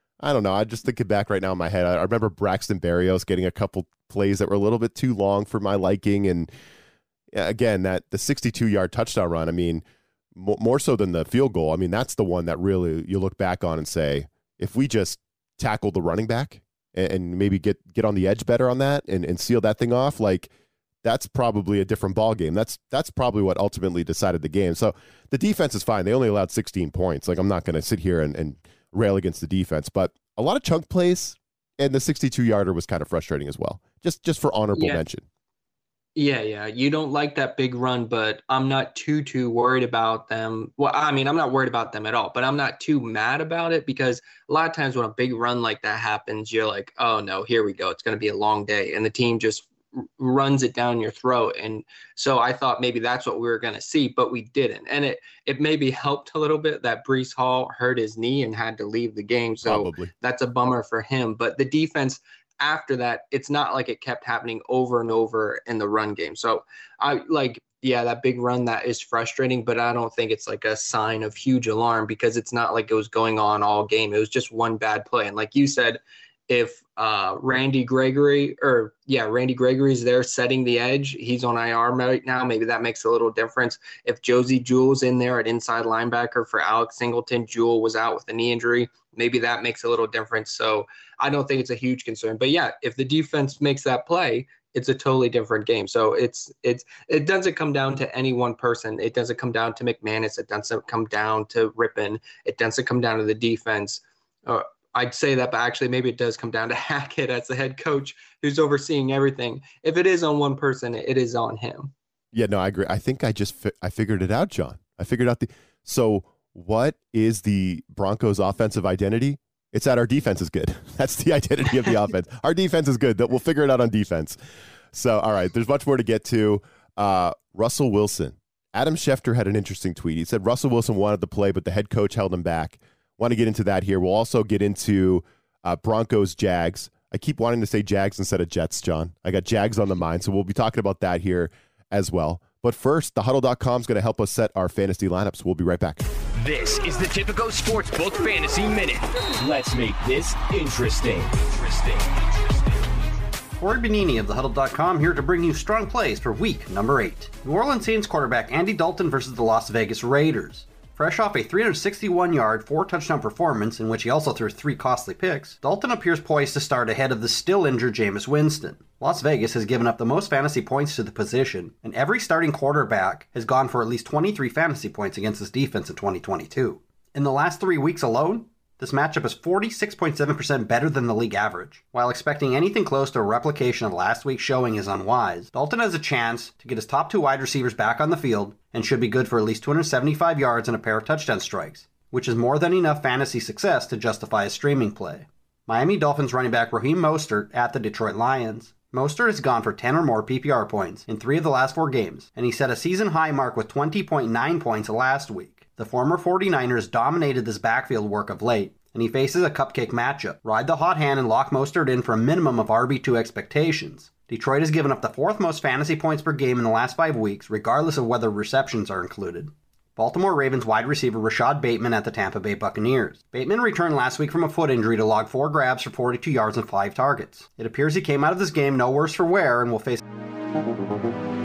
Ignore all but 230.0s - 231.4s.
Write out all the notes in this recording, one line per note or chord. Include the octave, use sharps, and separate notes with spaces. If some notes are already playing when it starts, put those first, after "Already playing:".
Already playing: A#2 G#3 D#4
G#2 D#3 E3 G3 B3
A#2
G2
G#2
A#2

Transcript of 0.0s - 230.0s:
I don't know. I just think it back right now in my head. I remember Braxton Berrios getting a couple plays that were a little bit too long for my liking. And, again, that the 62 yard touchdown run, I mean, more so than the field goal, I mean, that's the one that really you look back on and say, if we just tackle the running back and, and maybe get, get on the edge better on that and, and seal that thing off, like that's probably a different ball game. That's that's probably what ultimately decided the game. So the defense is fine. They only allowed 16 points. Like I'm not going to sit here and, and rail against the defense, but a lot of chunk plays and the 62 yarder was kind of frustrating as well. Just just for honorable yeah. mention. Yeah, yeah. You don't like that big run, but I'm not too too worried about them. Well, I mean, I'm not worried about them at all, but I'm not too mad about it because a lot of times when a big run like that happens, you're like, "Oh no, here we go. It's going to be a long day." And the team just runs it down your throat. And so I thought maybe that's what we were going to see, but we didn't. And it it maybe helped a little bit that Breece Hall hurt his knee and had to leave the game. So Probably. that's a bummer for him. But the defense after that, it's not like it kept happening over and over in the run game. So I like, yeah, that big run that is frustrating, but I don't think it's like a sign of huge alarm because it's not like it was going on all game. It was just one bad play. And like you said, if uh, Randy Gregory or yeah, Randy Gregory's there setting the edge. He's on IR right now. Maybe that makes a little difference. If Josey Jewell's in there at inside linebacker for Alex Singleton, Jewell was out with a knee injury. Maybe that makes a little difference. So I don't think it's a huge concern. But yeah, if the defense makes that play, it's a totally different game. So it's it's it doesn't come down to any one person. It doesn't come down to McManus. It doesn't come down to Rypien. It doesn't come down to the defense. Uh, I'd say that, but actually, maybe it does come down to Hackett as the head coach who's overseeing everything. If it is on one person, it is on him. Yeah, no, I agree. I think I just fi- I figured it out, Jon. I figured out the so what is the Broncos' offensive identity? It's that our defense is good. That's the identity of the offense. Our defense is good. That we'll figure it out on defense. So, all right, there's much more to get to. Uh, Russell Wilson. Adam Schefter had an interesting tweet. He said Russell Wilson wanted to play, but the head coach held him back. Want to get into that here. We'll also get into uh, Broncos Jags. I keep wanting to say Jags instead of Jets, Jon. I got Jags on the mind, so we'll be talking about that here as well. But first, thehuddle.com is going to help us set our fantasy lineups. We'll be right back. This is the Tipico Sportsbook Fantasy Minute. Let's make this interesting. Interesting. Corey Bonini of thehuddle.com here to bring you strong plays for week number 8. New Orleans Saints quarterback Andy Dalton versus the Las Vegas Raiders. Fresh off a 361 yard, four touchdown performance in which he also threw three costly picks, Dalton appears poised to start ahead of the still injured Jameis Winston. Las Vegas has given up the most fantasy points to the position, and every starting quarterback has gone for at least 23 fantasy points against this defense in 2022. In the last three weeks alone, this matchup is 46.7% better than the league average. While expecting anything close to a replication of last week's showing is unwise, Dalton has a chance to get his top two wide receivers back on the field and should be good for at least 275 yards and a pair of touchdown strikes, which is more than enough fantasy success to justify a streaming play. Miami Dolphins running back Raheem Mostert at the Detroit Lions. Mostert has gone for 10 or more PPR points in three of the last four games, and he set a season high mark with 20.9 points last week. The former 49ers dominated this backfield work of late, and he faces a cupcake matchup. Ride the hot hand and lock Mostert in for a minimum of RB2 expectations. Detroit has given up the fourth most fantasy points per game in the last five weeks, regardless of whether receptions are included. Baltimore Ravens wide receiver Rashod Bateman at the Tampa Bay Buccaneers. Bateman returned last week from a foot injury to log four grabs for 42 yards and five targets. It appears he came out of this game no worse for wear and will face